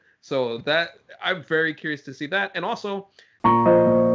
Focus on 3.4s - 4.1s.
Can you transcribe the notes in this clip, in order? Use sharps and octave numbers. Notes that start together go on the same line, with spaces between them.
A#2 A#5 C#6
F3 C5 D#5
A#2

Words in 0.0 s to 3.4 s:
So that I'm very curious to see that, and also